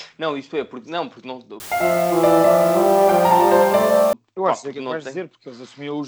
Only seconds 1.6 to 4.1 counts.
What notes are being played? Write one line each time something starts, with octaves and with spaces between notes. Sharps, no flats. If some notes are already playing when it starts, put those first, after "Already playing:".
F5
F3 E5
E3
D5
F3 E5
G3
F3 G5
A#5
A5
G3
C5
A3 D5